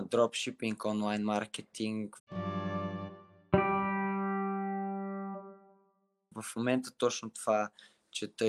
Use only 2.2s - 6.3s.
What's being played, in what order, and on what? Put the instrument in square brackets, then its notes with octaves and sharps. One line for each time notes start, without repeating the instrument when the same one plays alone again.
[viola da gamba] G2 D5 [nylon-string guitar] F3 F#3
[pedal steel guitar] G3 G4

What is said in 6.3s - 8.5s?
В момента точно това чета